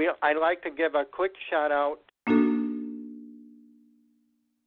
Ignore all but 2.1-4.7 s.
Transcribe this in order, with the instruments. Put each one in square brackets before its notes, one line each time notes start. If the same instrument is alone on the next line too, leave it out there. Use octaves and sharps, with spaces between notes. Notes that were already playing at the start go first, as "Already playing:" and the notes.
[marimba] A#3 D4 D#4 F#4 A4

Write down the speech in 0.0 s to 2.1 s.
we I'd like to give a quick shout out